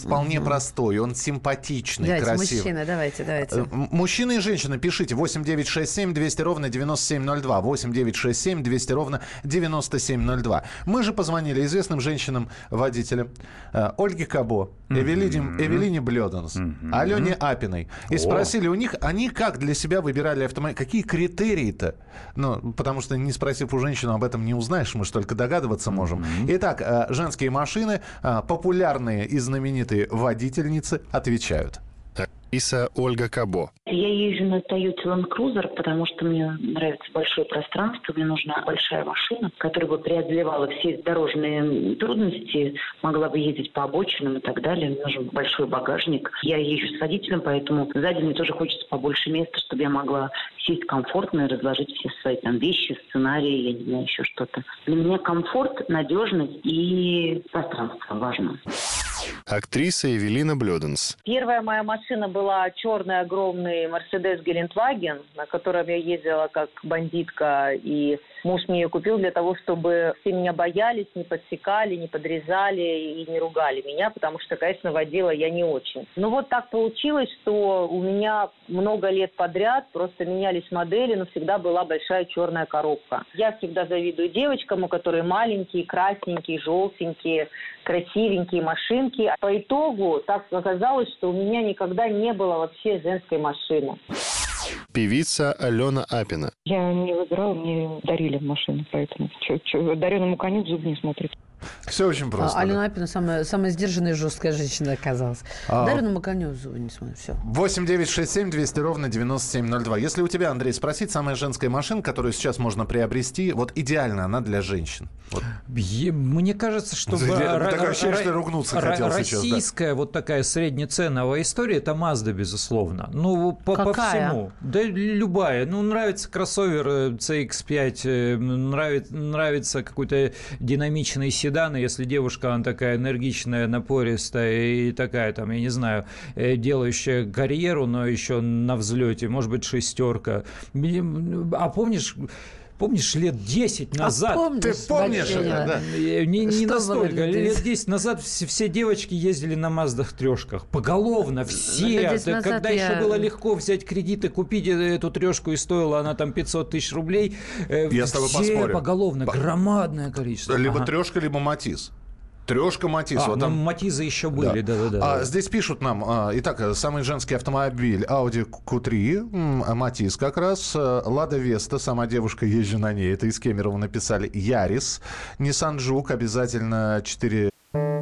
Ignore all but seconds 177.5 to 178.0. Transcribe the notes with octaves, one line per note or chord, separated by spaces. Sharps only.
D3 D#3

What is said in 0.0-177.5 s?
вполне простой, он симпатичный, Давайте, красивый. мужчина, давайте, Э, давайте. м- Мужчины и женщины, пишите 8967 200 ровно 9702. 8967 200 ровно 9702. Мы же позвонили известным женщинам-водителям. э, Ольге Кабо, Эвелине, Эвелине Блёданс, Алене Апиной. И спросили у них, они как для себя выбирали автомобиль, какие критерии-то? Ну, потому что не спросив у женщины, об этом не узнаешь, мы же только догадываться можем. Итак, э, женские машины, э, популярные и знаменитые водительницы отвечают. Иса Ольга Кабо. Я езжу на Toyota Land Cruiser, потому что мне нравится большое пространство, мне нужна большая машина, которая бы преодолевала все дорожные трудности, могла бы ездить по обочинам и так далее. Мне нужен большой багажник. Я езжу с водителем, поэтому сзади мне тоже хочется побольше места, чтобы я могла сесть комфортно и разложить все свои там вещи, сценарии, я не знаю, еще что-то. Для меня комфорт, надежность и пространство важно. Yeah. Актриса Эвелина Блёденс. Первая моя машина была черный огромный Мерседес Гелендваген, на котором я ездила как бандитка, и муж мне ее купил для того, чтобы все меня боялись, не подсекали, не подрезали и не ругали меня, потому что, конечно, водила я не очень. Но вот так получилось, что у меня много лет подряд просто менялись модели, но всегда была большая черная коробка. Я всегда завидую девочкам, у которых маленькие, красненькие, желтенькие, красивенькие машинки. По итогу так оказалось, что у меня никогда не было вообще женской машины. Певица Алена Апина. Я не выбирала, мне дарили машину, поэтому чё, чё, дареному коню в зуб не смотрит. Все очень просто. А, Алена Апина самая, самая сдержанная и жесткая женщина оказалась. А- Дарину зубы не смотрю, все. 8 9 6 7 200 ровно 9702. Если у тебя, Андрей, спросить, самая женская машина, которую сейчас можно приобрести, вот идеально она для женщин. Вот. Мне кажется, что Такое ра- ра- ощущение, что ра- ругнуться хотел сейчас, да. Российская вот такая среднеценовая история– это Mazda, безусловно. Ну, по, по Какая? всему. Да любая. Ну, нравится кроссовер э, CX-5, э, нравится, нравится какой-то динамичный седан, и если девушка, она такая энергичная, напористая и такая, там, я не знаю, э, делающая карьеру, но еще на взлете, может быть, шестерка. А помнишь... Помнишь, лет 10 назад... А помнишь, Ты помнишь это, да? Э, Не, не настолько. лет Лет 10? 10 назад все, все девочки ездили на Маздах трешках. Поголовно, все. 10 Да, назад Когда я- еще было легко взять кредит и купить эту трешку, и стоила она там 500 тысяч рублей. э, Я с тобой все поспорю. поголовно, По- громадное количество. Либо Ага. трешка, либо матис. Трешка, матис. А, вот ну, там- Матизы еще были, да-да-да. А, здесь пишут нам, а, итак, самый женский автомобиль Audi Q3, м, а, Матис как раз, э, Лада Веста, сама девушка, езжу на ней, это из Кемерово написали, Ярис, Nissan Жук, обязательно 4